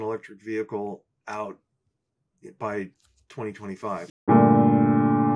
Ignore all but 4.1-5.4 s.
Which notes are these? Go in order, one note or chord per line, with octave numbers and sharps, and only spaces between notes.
G2 A#2 D3 A3